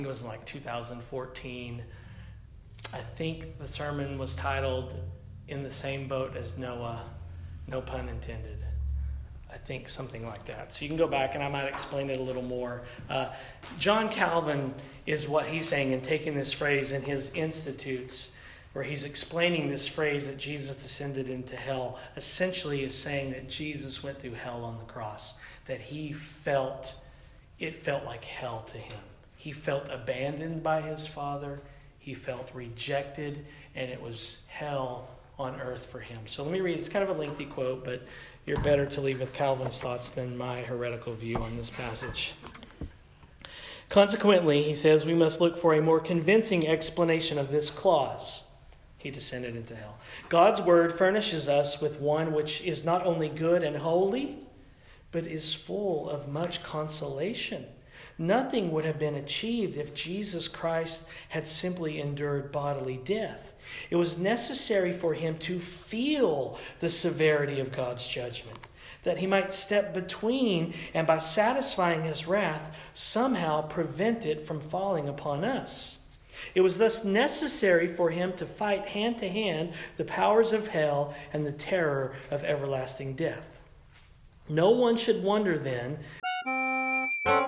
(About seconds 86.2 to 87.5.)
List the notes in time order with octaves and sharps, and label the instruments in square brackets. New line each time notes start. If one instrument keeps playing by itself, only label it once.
[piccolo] F#5 [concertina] F6
[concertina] C4 [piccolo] D7
[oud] C4 C#4 [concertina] A4 F#5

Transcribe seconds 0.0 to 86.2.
it was in like 2014. I think the sermon was titled in the same boat as Noah, no pun intended. I think something like that. So you can go back and I might explain it a little more. Uh, John Calvin is what he's saying and taking this phrase in his Institutes, where he's explaining this phrase that Jesus descended into hell, essentially is saying that Jesus went through hell on the cross, that he felt, it felt like hell to him. He felt abandoned by his Father, he felt rejected, and it was hell on earth for him. So let me read. It's kind of a lengthy quote, but you're better to leave with Calvin's thoughts than my heretical view on this passage. Consequently, he says, we must look for a more convincing explanation of this clause. He descended into hell. God's word furnishes us with one which is not only good and holy, but is full of much consolation. Nothing would have been achieved if Jesus Christ had simply endured bodily death. It was necessary for him to feel the severity of God's judgment, that he might step between and by satisfying his wrath somehow prevent it from falling upon us. It was thus necessary for him to fight hand to hand the powers of hell and the terror of everlasting death. No one should wonder then